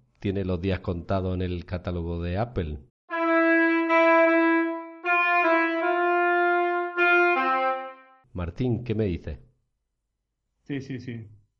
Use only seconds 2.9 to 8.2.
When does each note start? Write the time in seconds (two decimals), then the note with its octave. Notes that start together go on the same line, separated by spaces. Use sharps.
3.11 E4
3.88 E4
4.26 E4
5.04 F4
5.43 E4
5.82 F4
6.97 F4
7.36 C4